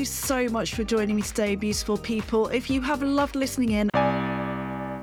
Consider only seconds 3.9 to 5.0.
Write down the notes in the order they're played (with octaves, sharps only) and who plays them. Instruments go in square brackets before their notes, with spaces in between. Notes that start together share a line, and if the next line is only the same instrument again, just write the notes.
[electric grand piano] C2 D5 G#5